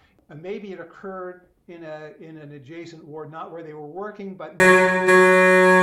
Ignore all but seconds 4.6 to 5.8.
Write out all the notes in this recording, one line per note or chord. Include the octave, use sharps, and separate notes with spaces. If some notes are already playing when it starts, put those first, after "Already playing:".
Already playing: F#3
F#3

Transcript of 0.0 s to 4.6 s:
maybe it occurred in a in an adjacent ward, not where they were working, but